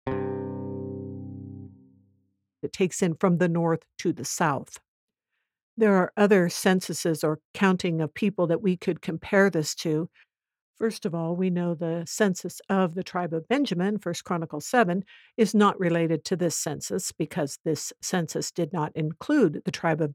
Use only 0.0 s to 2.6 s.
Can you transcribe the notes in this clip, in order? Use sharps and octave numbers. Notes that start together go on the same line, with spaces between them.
G2 C3